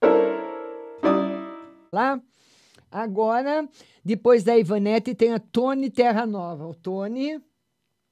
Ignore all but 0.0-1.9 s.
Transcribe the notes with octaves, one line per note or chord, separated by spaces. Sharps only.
D4 E4 A4 A#4 C5 C#5
D#4 E4 D5 D#6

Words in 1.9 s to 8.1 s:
lá? Agora, depois da Ivanete, tem a Tony Terra Nova. O Tony